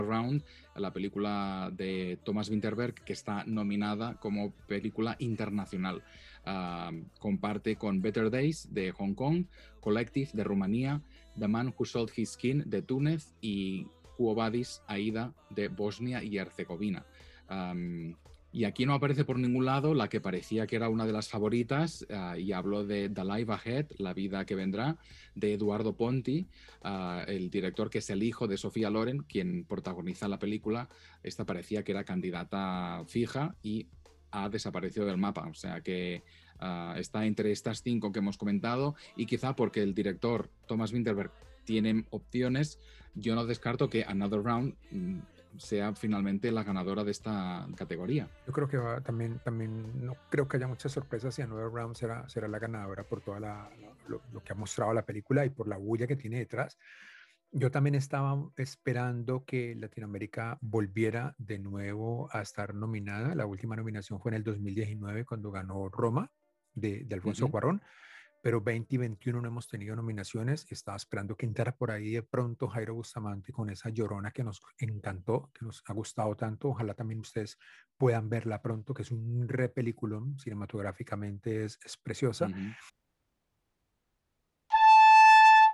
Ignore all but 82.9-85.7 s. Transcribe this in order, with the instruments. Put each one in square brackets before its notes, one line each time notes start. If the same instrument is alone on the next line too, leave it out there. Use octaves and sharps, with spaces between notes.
[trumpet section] A5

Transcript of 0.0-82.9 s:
Round, la película de Thomas Winterberg que está nominada como película internacional. Ah, comparte con Better Days de Hong Kong, Collective de Rumanía, The Man Who Sold His Skin de Túnez y Quo Vadis Aida de Bosnia y Herzegovina. Y aquí no aparece por ningún lado la que parecía que era una de las favoritas, ah, y hablo de The Life Ahead, La vida que vendrá, de Eduardo Ponti, ah, el director que es el hijo de Sofía Loren, quien protagoniza la película. Esta parecía que era candidata fija y ha desaparecido del mapa. O sea que ah, está entre estas cinco que hemos comentado y quizá porque el director Thomas Winterberg tiene opciones, yo no descarto que Another Round mm, sea finalmente la ganadora de esta categoría. Yo creo que va, también, también no creo que haya muchas sorpresas y Another Round será, será la ganadora por todo lo, lo, que ha mostrado la película y por la bulla que tiene detrás. Yo también estaba esperando que Latinoamérica volviera de nuevo a estar nominada. La última nominación fue en el 2019 cuando ganó Roma de, Alfonso Cuarón pero 2021 no hemos tenido nominaciones. Estaba esperando que entrara por ahí de pronto Jairo Bustamante con esa llorona que nos encantó, que nos ha gustado tanto. Ojalá también ustedes puedan verla pronto, que es un repeliculón, cinematográficamente es, preciosa.